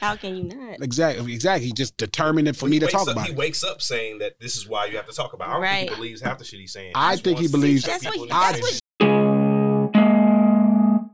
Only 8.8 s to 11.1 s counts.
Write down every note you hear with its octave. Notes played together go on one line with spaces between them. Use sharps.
C#3 G#3 G#4
G#3 A#3